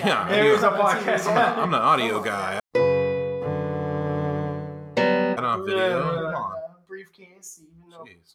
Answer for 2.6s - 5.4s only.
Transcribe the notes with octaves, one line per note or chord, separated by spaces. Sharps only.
F#2 C#3 B4
F#2 D3
F#3 G3 B3